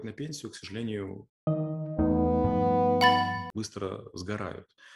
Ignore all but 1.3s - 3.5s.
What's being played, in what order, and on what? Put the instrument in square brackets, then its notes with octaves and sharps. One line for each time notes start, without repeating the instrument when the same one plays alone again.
[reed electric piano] D#3 D#5
[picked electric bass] E2 [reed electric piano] A3 D#4 D#5 [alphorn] B3
[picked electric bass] G2 F3
[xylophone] F#5 B5 A6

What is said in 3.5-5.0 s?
быстро сгорают.